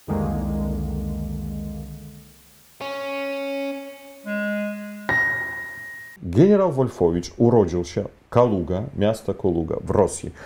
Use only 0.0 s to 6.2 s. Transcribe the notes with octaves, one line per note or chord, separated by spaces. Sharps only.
C2 F2 D3 D#3 G#3 A#3
C#4
G#3
A#6